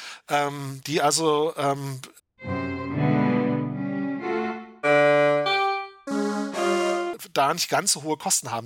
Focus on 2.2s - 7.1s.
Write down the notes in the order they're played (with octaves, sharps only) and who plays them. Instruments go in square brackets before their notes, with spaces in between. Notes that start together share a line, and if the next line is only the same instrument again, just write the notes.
[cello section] F#2 C3 C5
B2 D3 E3 G3 G#3 B3
G3 C#4
A3 F4 F#4 A4
[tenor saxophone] D3
G4
[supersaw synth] G#3 C#4
[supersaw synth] G3 C#5 D#5 [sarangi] F4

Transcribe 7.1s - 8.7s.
da nicht ganz so hohe Kosten haben.